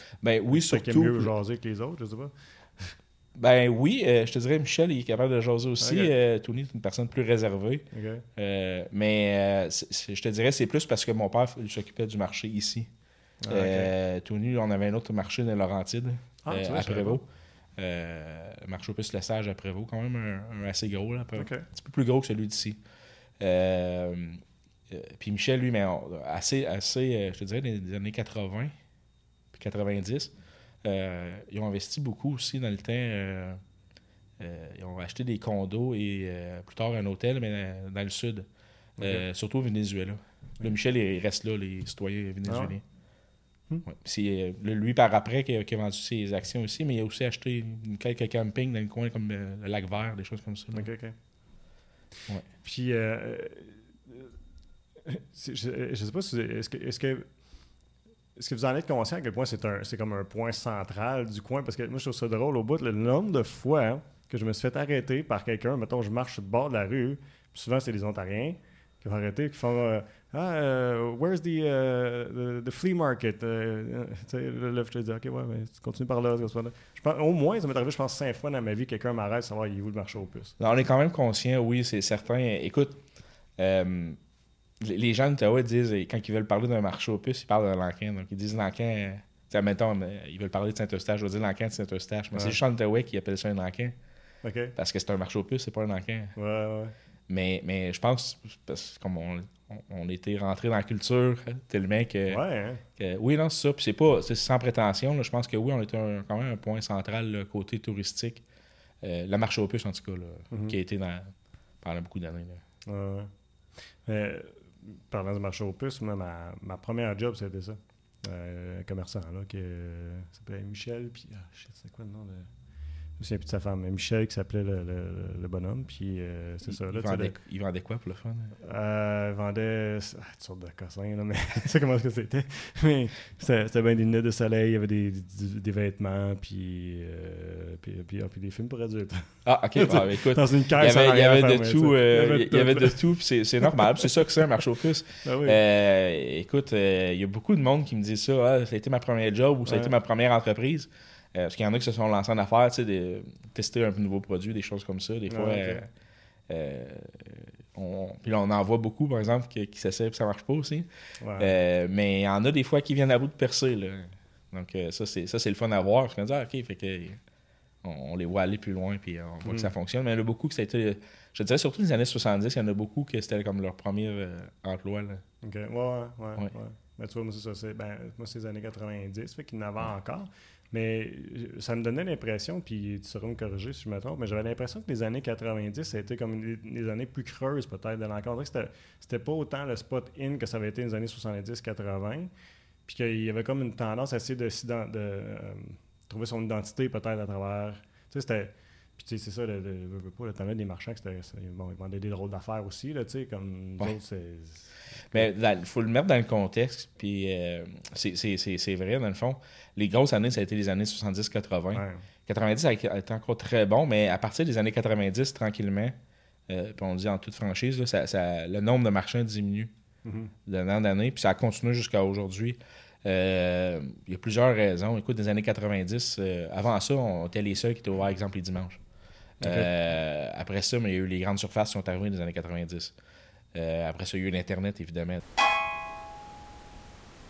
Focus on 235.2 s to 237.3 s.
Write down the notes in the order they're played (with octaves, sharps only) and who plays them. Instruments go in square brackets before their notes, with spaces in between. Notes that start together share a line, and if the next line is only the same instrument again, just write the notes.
[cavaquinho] E5 G#5 C6 C#6